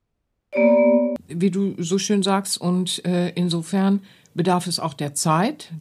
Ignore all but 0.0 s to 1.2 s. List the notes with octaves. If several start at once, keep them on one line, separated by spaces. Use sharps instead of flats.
A#3 B3 G4 C#5 D5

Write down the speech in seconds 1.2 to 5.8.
wie du so schön sagst, und äh, insofern bedarf es auch der Zeit,